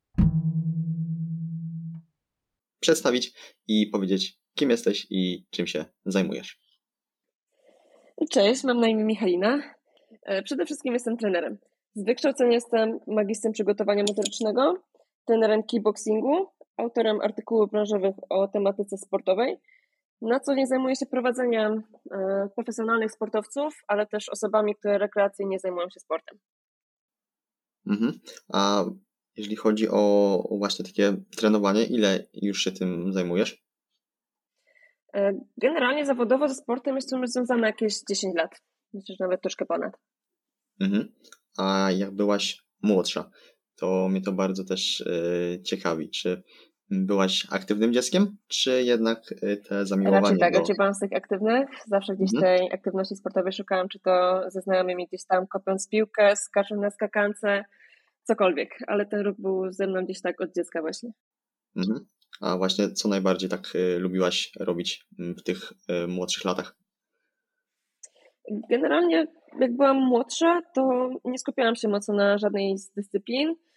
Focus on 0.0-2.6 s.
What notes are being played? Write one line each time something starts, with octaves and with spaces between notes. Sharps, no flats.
D#3 E3